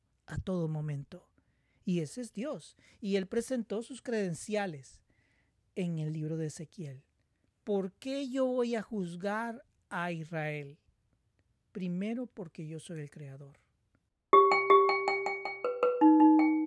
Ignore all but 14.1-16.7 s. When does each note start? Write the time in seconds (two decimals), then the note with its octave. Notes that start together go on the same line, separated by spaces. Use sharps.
14.33 G4
14.52 G5
14.70 G4
14.89 G5
15.08 G5
15.26 G5
15.45 G5
15.64 B4
15.83 B4
16.01 D#4
16.20 D#4
16.39 G5